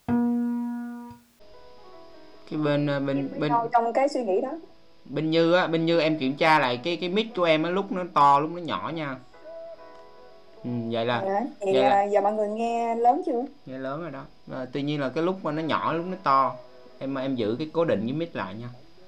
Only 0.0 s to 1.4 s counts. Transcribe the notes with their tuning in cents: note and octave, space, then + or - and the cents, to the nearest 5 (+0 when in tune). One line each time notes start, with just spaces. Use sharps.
A#3 +45